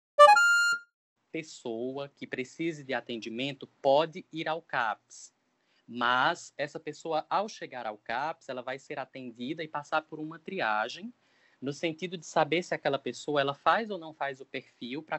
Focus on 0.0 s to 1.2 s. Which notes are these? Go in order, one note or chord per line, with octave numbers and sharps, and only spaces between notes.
D5
G#5
F6